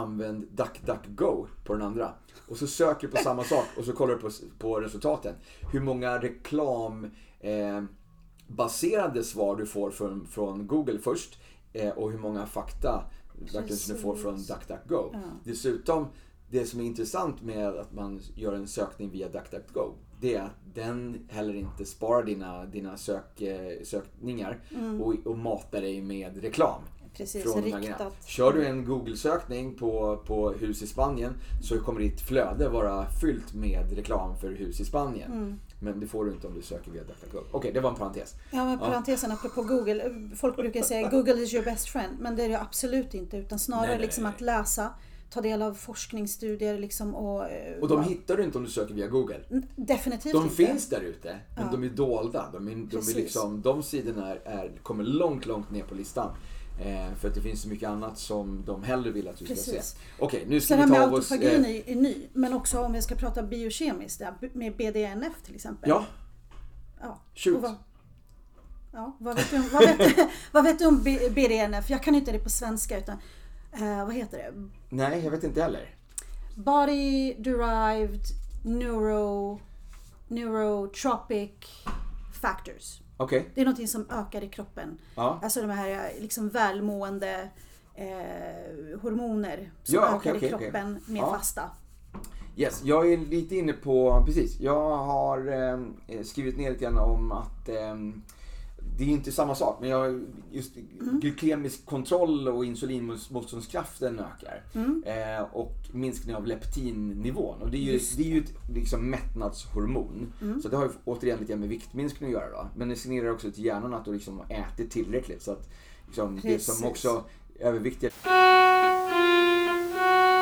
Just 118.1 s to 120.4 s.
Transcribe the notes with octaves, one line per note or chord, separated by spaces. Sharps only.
F#4
F4
F#4